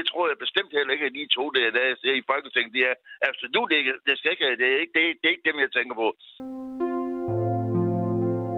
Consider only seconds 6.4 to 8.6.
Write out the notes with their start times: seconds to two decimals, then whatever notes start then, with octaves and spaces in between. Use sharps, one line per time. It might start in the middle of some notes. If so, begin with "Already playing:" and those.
Already playing: C4
6.80 F4
7.28 A2
7.74 F3
8.21 C4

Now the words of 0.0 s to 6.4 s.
Det tror jeg bestemt heller ikke, at de to, der, der er i Folketinget, de er absolut ikke. Det, skal ikke, det, er ikke, det, det er ikke dem, jeg tænker på.